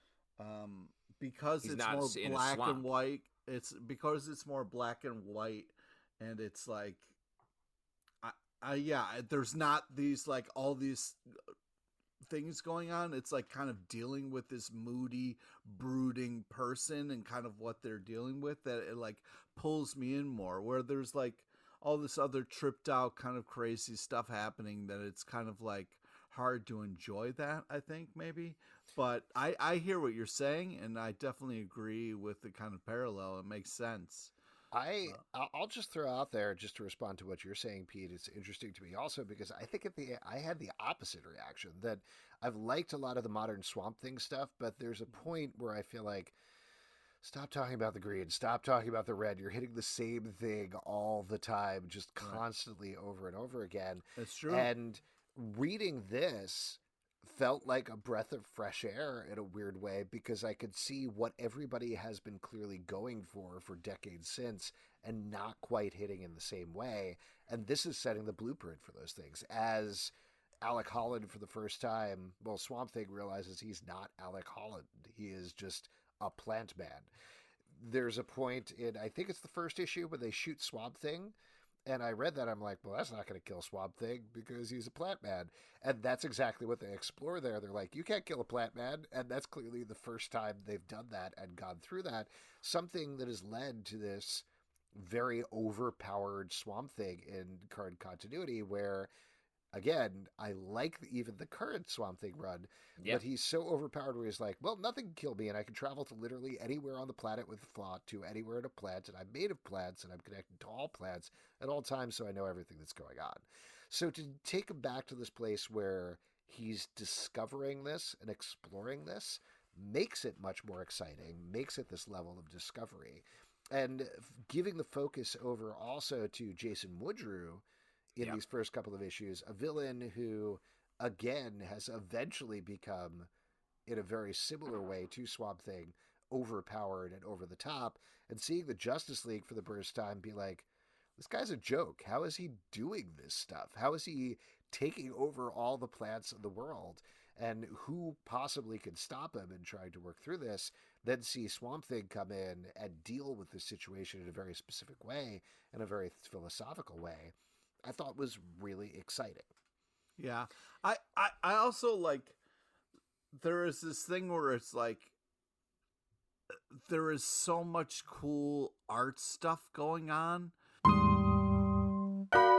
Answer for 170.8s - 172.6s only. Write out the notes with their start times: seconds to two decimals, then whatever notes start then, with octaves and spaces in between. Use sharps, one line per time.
170.85 D#2 G#2 G3 C6 D#6
172.32 F#4 D5 F5 B5 F#6 G6